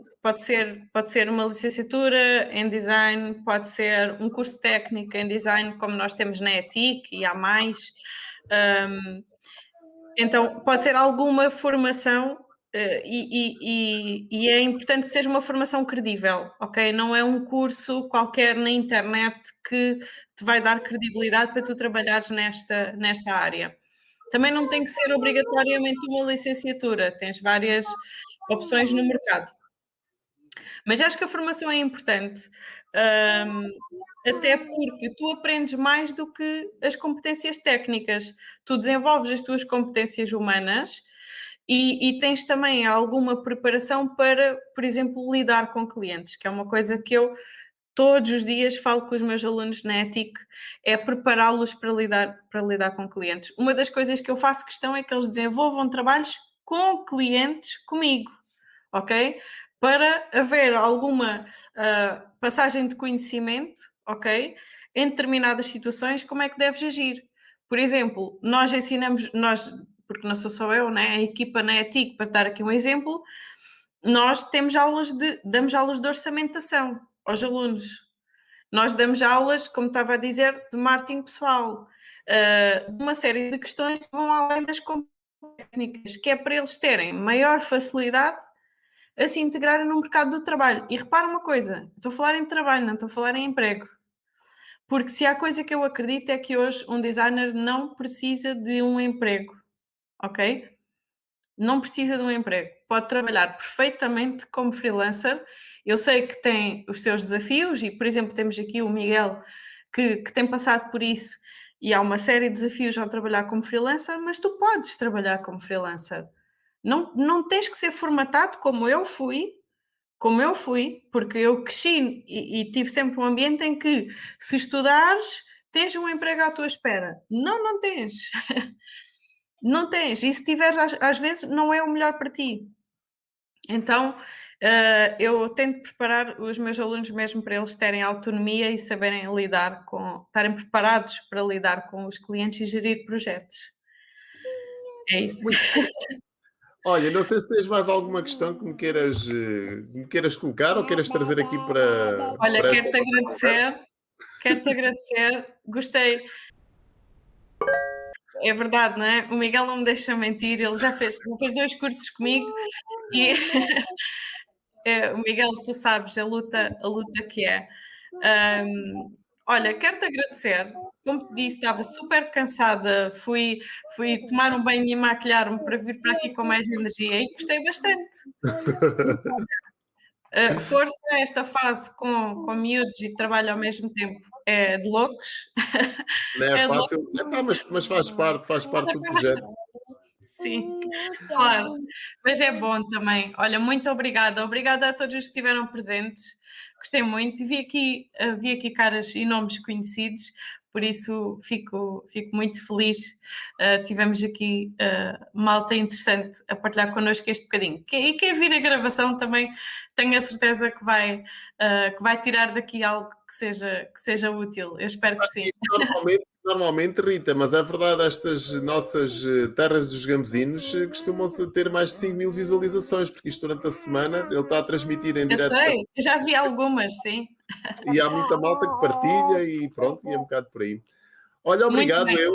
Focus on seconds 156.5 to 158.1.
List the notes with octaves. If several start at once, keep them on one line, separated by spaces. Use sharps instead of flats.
G#4
C#5
F5